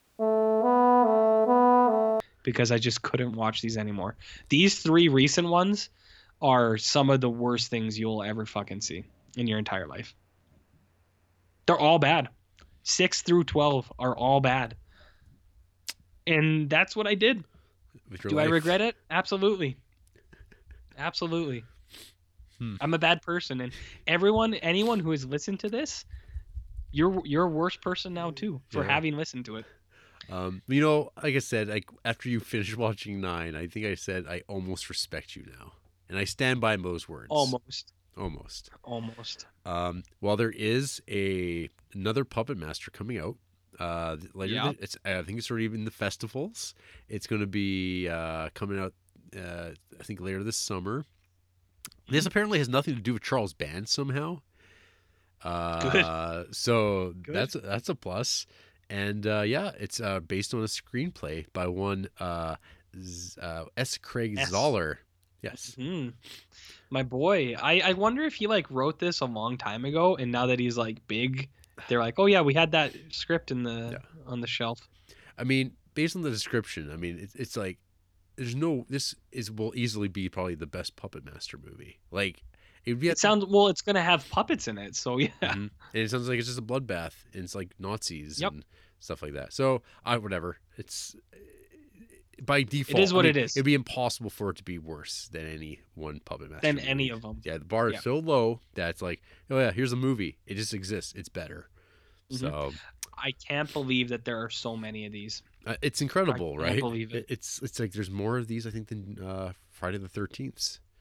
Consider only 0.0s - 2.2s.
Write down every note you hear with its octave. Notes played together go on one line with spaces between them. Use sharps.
A3
B3
A3
B3
A3